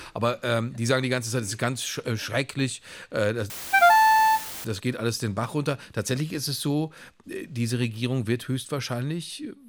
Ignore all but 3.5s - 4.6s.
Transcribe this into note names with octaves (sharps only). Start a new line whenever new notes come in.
G5
F5
A5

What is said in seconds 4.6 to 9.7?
das geht alles den Bach runter. Tatsächlich ist es so, äh, diese Regierung wird höchstwahrscheinlich äh,